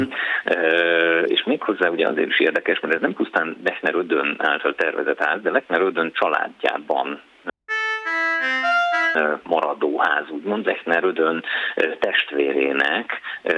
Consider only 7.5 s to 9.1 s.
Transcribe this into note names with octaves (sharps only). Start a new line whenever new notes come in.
A4
E4
C4
F5
E4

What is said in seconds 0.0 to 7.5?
Uh-huh. És méghozzá ugye azért is érdekes, mert ez nem pusztán Lechner Ödön által tervezett ház, de Lechner Ödön családjában